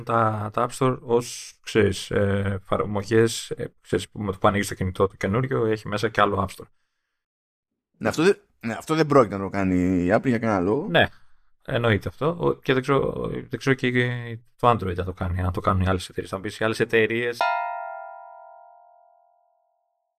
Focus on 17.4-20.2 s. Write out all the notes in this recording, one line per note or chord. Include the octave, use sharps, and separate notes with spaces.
E5 F5 G5 A#5 B5 F6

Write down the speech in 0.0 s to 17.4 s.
τα, τα App Store ως ξέρεις, ε, εφαρμογές, ε, ξέρεις, που με το που ανοίγεις το κινητό το καινούριο έχει μέσα και άλλο App Store. Ναι, αυτό, δεν, ναι, αυτό δεν πρόκειται να το κάνει η Apple για κανένα λόγο. Ναι, Εννοείται αυτό. Και δεν ξέρω, δεν ξέρω και το Android αν το κάνει, αν το κάνουν οι άλλες εταιρείες. Θα πεις οι άλλες εταιρείε.